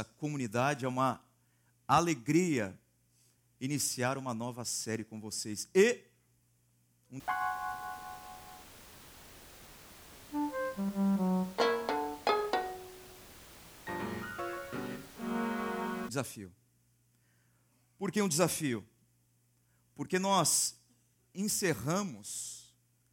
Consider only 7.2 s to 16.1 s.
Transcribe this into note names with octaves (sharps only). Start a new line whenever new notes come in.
F#5 G#5 C6 C#6 F#6
D4
C5
G3
G3
F#3
A#3 C#4 E4
D3
G#4 G#5
F#4
B1 G2 F3 A5 A#6
F#2 A#2 G#3
D#6 F6 F#6
F4 B4 C#5 F5 C#6 E6
C#5 C#6
B2 D3 G3 C#4
F#3 G#3 A#3